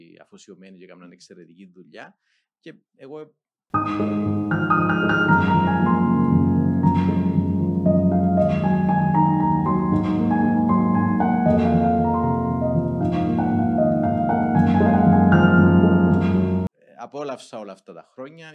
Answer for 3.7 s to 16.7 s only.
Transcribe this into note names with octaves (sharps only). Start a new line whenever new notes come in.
G#2 D#6
G#3
G#2
F3 F6
D#6
G#2
F6
G#3
F6
F#2 A#5
A#5
F3
G#5
A#3
C6
C#3
F#2
F3
F#2 A#5
G#3
F#2
F3
F#2 D#5
G#3 F5
D#2 D#5
F#3 G#5
D#2 G#5
D#3 A#5
D#2 A#5
F#3 C6
G#2
A#3
G#5
G#2
F#3 C6
G#2 G#5
A#3 F#5
F2 D#5
F5
F3
F5
F2
A#5
C6
C3 A#5
F2
D#5
F3
G#2 F5
A#3
F#5
G#2
F5
D#3 D#5
G#2 F5
A#3 F#5
F#2 G#5
G#5
G#3
F5
F#5
F#2
G#5
F3 F6
F#2
G#3
F#2
F#3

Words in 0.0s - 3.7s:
αφοσιωμένοι και έκαναν εξαιρετική δουλειά. Και εγώ